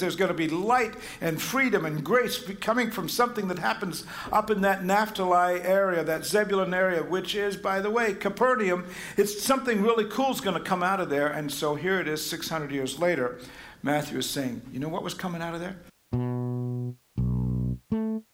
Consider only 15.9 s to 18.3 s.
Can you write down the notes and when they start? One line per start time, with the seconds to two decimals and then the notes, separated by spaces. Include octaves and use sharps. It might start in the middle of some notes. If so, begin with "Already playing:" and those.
16.13 B2
17.18 B1
17.92 A3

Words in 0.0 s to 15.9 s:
There's going to be light and freedom and grace coming from something that happens up in that Naphtali area, that Zebulun area, which is, by the way, Capernaum. It's something really cool is going to come out of there. And so here it is, 600 years later. Matthew is saying, you know what was coming out of there?